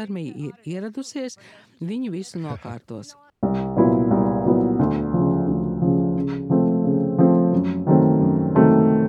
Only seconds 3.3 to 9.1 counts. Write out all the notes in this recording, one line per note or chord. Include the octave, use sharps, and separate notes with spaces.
C2
A#2 F#3 B3 E4
C2
A#2 F#3 B3 E4
D2
C#3 F3
D2
C#3 F3
C#3
F3 A3 C4
C#3
F3 A3 C4
F#2
D#3 F#3 A3 C4
F#2
D#3 F#3 A3 C4